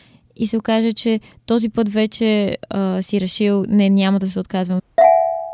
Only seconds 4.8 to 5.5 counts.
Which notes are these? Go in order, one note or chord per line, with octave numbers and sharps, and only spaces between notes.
E5 F#5 G#5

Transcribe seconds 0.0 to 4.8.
и се окаже, че този път вече а, си решил, не, няма да се отказвам